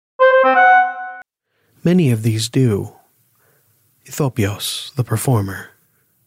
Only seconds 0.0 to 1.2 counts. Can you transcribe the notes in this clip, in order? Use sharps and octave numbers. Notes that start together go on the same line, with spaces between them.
C5
C5
C4
F#5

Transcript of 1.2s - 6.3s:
Many of these do. Ethopios, the performer.